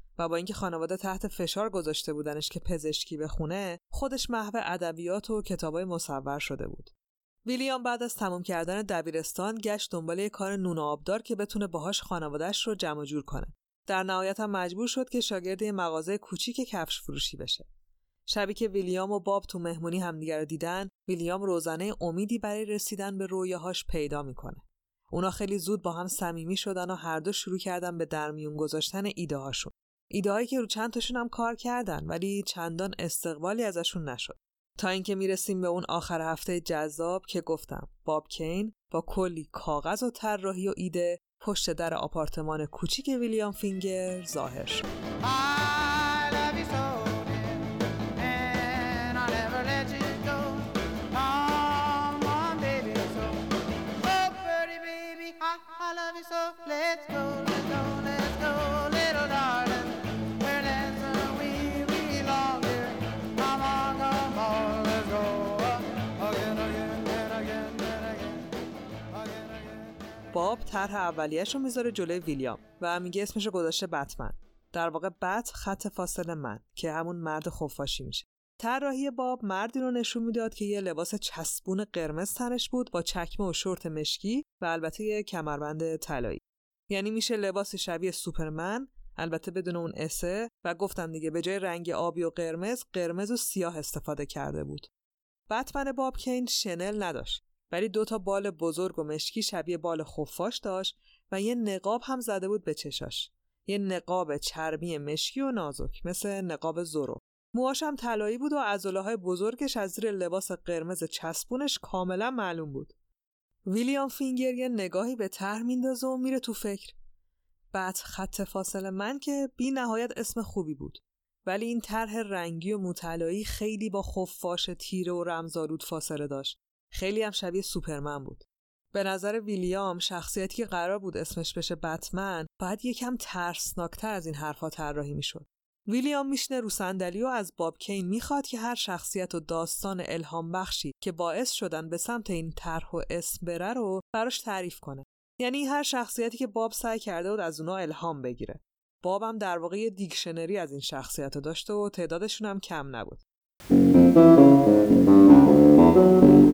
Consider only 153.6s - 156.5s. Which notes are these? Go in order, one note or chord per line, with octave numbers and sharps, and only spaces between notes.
F#1
F2
E3
C#3
G#2
F#1
G2
C#2
D2
E2
F#3
G1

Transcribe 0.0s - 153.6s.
و با اینکه خانواده تحت فشار گذاشته بودنش که پزشکی بخونه، خودش محو ادبیات و کتابای مصور شده بود. ویلیام بعد از تمام کردن دبیرستان گشت دنبال یه کار نون آبدار که بتونه باهاش خانوادهش رو جمع جور کنه. در نهایت هم مجبور شد که شاگرد یه مغازه کوچیک کفش فروشی بشه. شبی که ویلیام و باب تو مهمونی همدیگر رو دیدن ویلیام روزانه امیدی برای رسیدن به رویاهاش پیدا می‌کنه. اونا خیلی زود با هم صمیمی شدن و هر دو شروع کردن به درمیون گذاشتن ایده هاشون ایده که رو چند تاشون هم کار کردن ولی چندان استقبالی ازشون نشد. تا اینکه می‌رسیم به اون آخر هفته جذاب که گفتم باب کین با کلی کاغذ و طراحی و ایده پشت در آپارتمان کوچیک ویلیام فینگر ظاهر شد. باب طرح اولیش رو می‌ذاره جلوی ویلیام و میگه اسمش گذاشته بتمن. در واقع بت خط فاصله من که همون مرد خفاشی میشه. طراحی باب مردی رو نشون می‌داد که یه لباس چسبون قرمز تنش بود با چکمه و شورت مشکی و البته یه کمربند طلایی. یعنی میشه لباس شبیه سوپرمن البته بدون اون اسه و گفتم دیگه به جای رنگ آبی و قرمز قرمز و سیاه استفاده کرده بود. بتمن باب کین شنل نداشت. ولی دو تا بال بزرگ و مشکی شبیه بال خفاش داشت و یه نقاب هم زده بود به چشاش. یه نقاب چرمی مشکی و نازک مثل نقاب زورو. موهاش هم طلایی بود و عضله های بزرگش از زیر لباس قرمز چسبونش کاملا معلوم بود. ویلیام فینگر یه نگاهی به طرح میندازه و میره تو فکر. بعد خط فاصله من که بی نهایت اسم خوبی بود. ولی این طرح رنگی و مطلایی خیلی با خفاش تیره و رمزالود فاصله داشت. خیلی هم شبیه سوپرمن بود. به نظر ویلیام شخصیتی که قرار بود اسمش بشه بتمن باید یکم ترسناکتر از این حرفها طراحی می‌شد. ویلیام میشنه رو صندلی و از باب کین می‌خواد که هر شخصیت و داستان الهام بخشی که باعث شدن به سمت این طرح و اسم بره رو براش تعریف کنه. یعنی هر شخصیتی که باب سعی کرده بود از اونا الهام بگیره. بابم در واقع یه دیکشنری از این شخصیت داشته و تعدادشون هم کم نبود.